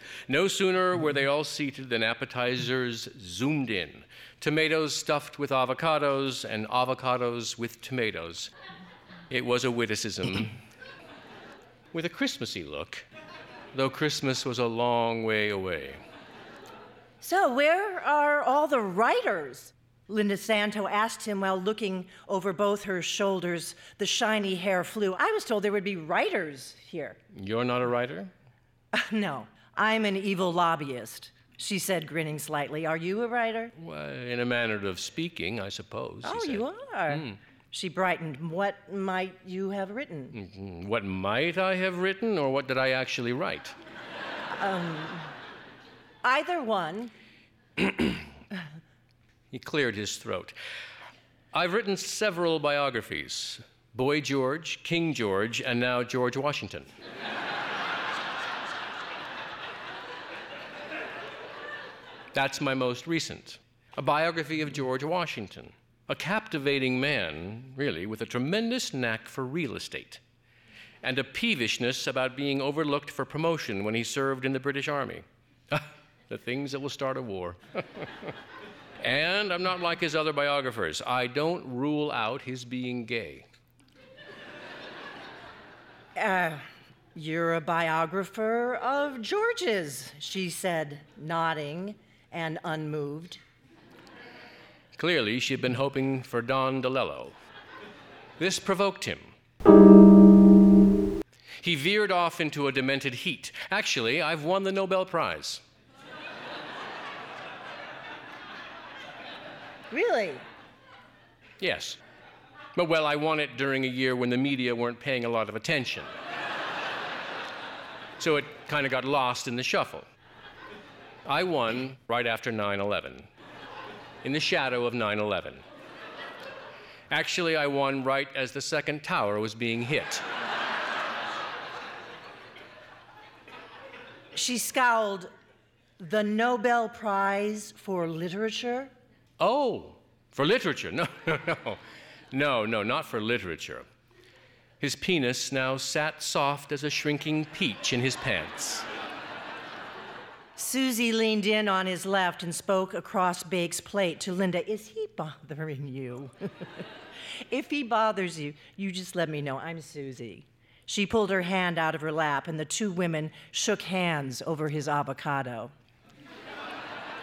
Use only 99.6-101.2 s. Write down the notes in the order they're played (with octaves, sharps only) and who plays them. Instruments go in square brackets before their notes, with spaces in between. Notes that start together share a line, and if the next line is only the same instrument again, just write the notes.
[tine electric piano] G3 D#4 E4 G4 G#4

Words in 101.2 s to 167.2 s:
He veered off into a demented heat. Actually, I've won the Nobel Prize. Really? Yes. But well, I won it during a year when the media weren't paying a lot of attention. so it kind of got lost in the shuffle. I won right after 9 11, in the shadow of 9 11. Actually, I won right as the second tower was being hit. She scowled. The Nobel Prize for Literature? Oh, for literature? No, no, no. No, no, not for literature. His penis now sat soft as a shrinking peach in his pants. Susie leaned in on his left and spoke across Bake's plate to Linda. Is he bothering you? if he bothers you, you just let me know. I'm Susie. She pulled her hand out of her lap, and the two women shook hands over his avocado.